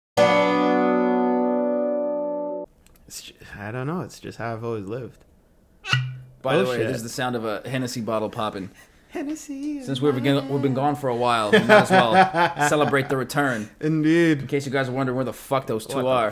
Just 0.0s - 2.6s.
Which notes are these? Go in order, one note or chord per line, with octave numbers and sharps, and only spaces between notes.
F#3 B3 D4